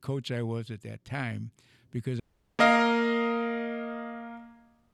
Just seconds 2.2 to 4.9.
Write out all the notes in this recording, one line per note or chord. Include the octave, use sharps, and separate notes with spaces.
A#3 A#4 D#5 F5